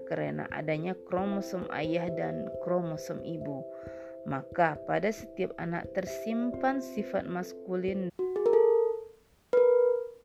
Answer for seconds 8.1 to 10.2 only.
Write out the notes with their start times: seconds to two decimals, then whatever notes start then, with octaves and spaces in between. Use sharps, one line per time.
8.19 F#4
8.36 G#4
8.46 A#4
8.53 A4
9.53 B4
9.57 A#4